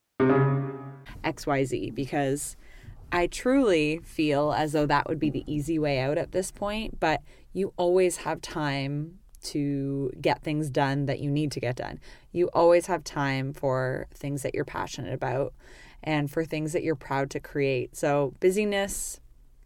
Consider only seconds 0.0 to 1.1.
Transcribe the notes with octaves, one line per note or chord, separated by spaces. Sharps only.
C3
C#3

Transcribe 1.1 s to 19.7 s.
XYZ because I truly feel as though that would be the easy way out at this point, but you always have time to get things done that you need to get done. You always have time for things that you're passionate about and for things that you're proud to create. So, busyness,